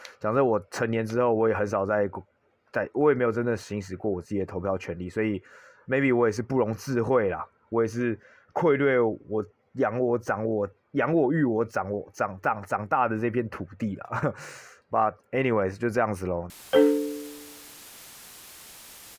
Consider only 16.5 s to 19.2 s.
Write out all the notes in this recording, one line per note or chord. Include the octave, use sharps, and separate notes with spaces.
D4 A4 C5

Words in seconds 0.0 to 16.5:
讲真，我成年之后我也很少在在，我也没有真的行使过我自己的投票权利，所以。maybe 我也是不容智慧啦，我也是 愧对我养我长我养我育我长我长长长大的这片土地啦。But anyways 就这样子喽。